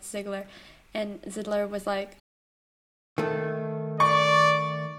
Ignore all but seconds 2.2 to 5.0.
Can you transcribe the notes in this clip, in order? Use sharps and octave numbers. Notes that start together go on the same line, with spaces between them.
D#3 A3
D5 C#6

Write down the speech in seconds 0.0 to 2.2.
Zidler, and Zidler was like,